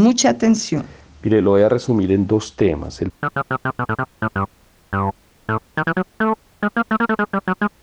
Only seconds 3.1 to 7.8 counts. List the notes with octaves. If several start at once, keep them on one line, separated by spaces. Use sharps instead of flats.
D3
C#3
C3
C3
B2
A2
C3
A2
G2
G2
A2
D#3
E3
F#3
A3
G#3
A#3
A3
A#3
A3
G#3
G3
F#3
G#3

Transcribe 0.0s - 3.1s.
mucha atención. Mire, lo voy a resumir en dos temas. El